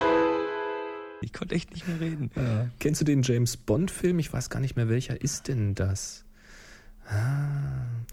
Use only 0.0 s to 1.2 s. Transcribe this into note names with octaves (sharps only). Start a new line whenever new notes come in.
E4 G#4 B4 C5 A5 B5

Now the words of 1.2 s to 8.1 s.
Ich konnte echt nicht mehr reden. Kennst du den James Bond-Film? Ich weiß gar nicht mehr, welcher ist denn das? Ah,